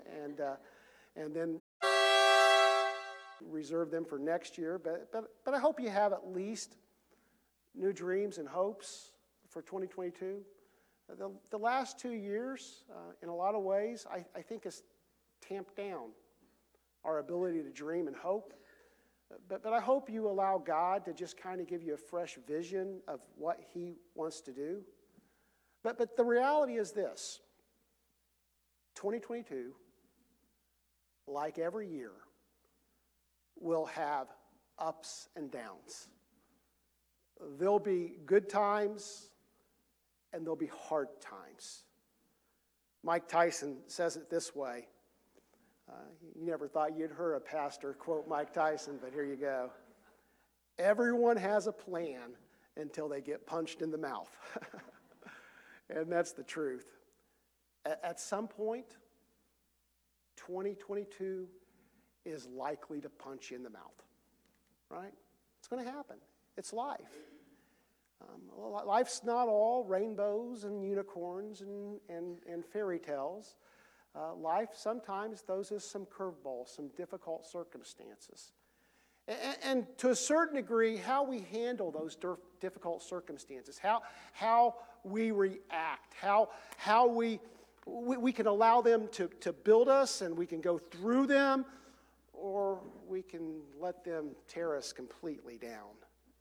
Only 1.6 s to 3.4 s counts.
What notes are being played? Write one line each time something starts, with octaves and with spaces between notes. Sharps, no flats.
G4 C#5 E5